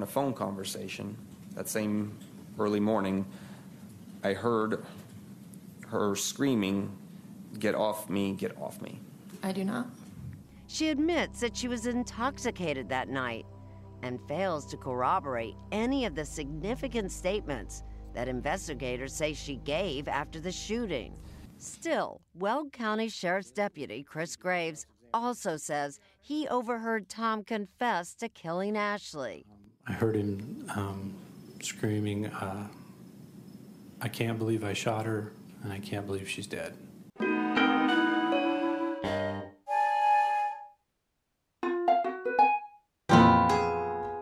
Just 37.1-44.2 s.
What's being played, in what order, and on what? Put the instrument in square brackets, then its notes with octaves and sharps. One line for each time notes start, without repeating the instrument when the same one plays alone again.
[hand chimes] A3 F#4 [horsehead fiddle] B3 D#4
[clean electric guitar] C4 A#4 G5
[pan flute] E4 [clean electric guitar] F#5
[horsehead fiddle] D4 [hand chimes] C#5
[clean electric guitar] G2 [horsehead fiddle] A#4 [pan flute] D#5
[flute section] D5 G#5 A5
[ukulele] F4
F5
F#4
B4
G#5
[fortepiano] F2 A#2 E3 [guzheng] B3 F4 G4
[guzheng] G#4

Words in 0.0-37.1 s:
a phone conversation that same early morning, I heard her screaming, Get off me, get off me? I do not. She admits that she was intoxicated that night and fails to corroborate any of the significant statements that investigators say she gave after the shooting. Still, Weld County Sheriff's Deputy Chris Graves also says he overheard Tom confess to killing Ashley. I heard him um, screaming, uh, I can't believe I shot her, and I can't believe she's dead.